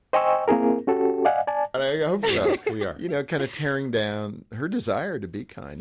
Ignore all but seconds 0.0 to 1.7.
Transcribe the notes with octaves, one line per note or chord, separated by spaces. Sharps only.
C5 D#5 G5 G#5 C#6 E6
A#3 C4 E4 G#4 A#4
C#4 F#4 G4 A4
D5 D#5 F5 F#5 G#5
D5 G#5 A5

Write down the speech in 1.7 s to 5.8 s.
down. I hope so. We are. You know, kind of tearing down her desire to be kind.